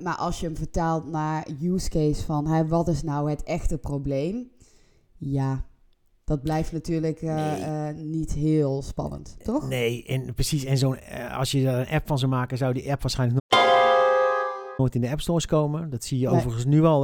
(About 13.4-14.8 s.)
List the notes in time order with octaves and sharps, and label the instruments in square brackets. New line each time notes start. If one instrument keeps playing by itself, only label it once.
[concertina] G4 G#4 [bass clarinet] C5 [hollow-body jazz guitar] F5 C6 [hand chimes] G5 B5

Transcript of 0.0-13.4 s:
Maar als je hem vertaalt naar use case van hè, wat is nou het echte probleem? Ja, dat blijft natuurlijk eh, Nee. eh, niet heel spannend, toch? Nee, en precies. En zo'n, eh, als je daar een app van zou maken, zou die app waarschijnlijk